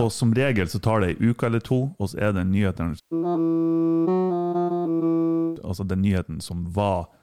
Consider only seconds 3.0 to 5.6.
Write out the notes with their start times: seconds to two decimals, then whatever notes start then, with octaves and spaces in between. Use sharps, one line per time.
3.12 E3
3.23 F3
3.36 E3
4.07 F#3
4.30 F3
4.54 F3
4.70 F3
4.86 E3
5.01 E3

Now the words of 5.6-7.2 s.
altså den nyheten som var